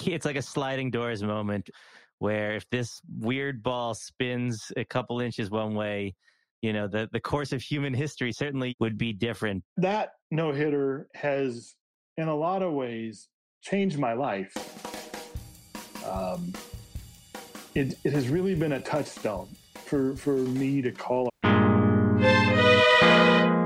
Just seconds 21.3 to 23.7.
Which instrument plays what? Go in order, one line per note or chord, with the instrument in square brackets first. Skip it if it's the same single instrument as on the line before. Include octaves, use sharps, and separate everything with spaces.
[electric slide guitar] G2 A#2 G#3
[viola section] C5 A5
B4 D#5
[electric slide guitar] F3 G#3 A#3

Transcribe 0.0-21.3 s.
it's like a sliding doors moment where if this weird ball spins a couple inches one way, you know, the, the course of human history certainly would be different. That no hitter has, in a lot of ways, changed my life. Um, it, it has really been a touchstone for, for me to call